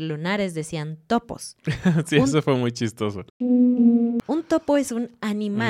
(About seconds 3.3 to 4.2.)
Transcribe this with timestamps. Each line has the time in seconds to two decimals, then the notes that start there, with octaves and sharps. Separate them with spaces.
3.41 B3
3.77 A#3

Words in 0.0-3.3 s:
lunares decían topos. sí, Un- eso fue muy chistoso.